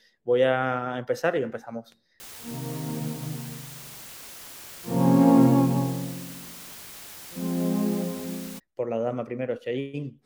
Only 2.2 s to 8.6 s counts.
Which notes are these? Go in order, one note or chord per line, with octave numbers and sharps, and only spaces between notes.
C3 D#3 A#3
C3 F3 A#3 C#4
F3 G#3 C4